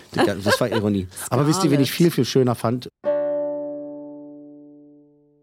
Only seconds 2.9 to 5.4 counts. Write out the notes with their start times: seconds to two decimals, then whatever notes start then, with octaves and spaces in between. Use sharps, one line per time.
3.04 D3 D4 F#4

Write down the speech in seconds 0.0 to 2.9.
Die- Das war Ironie. Aber wisst ihr, wen ich viel, viel schöner fand?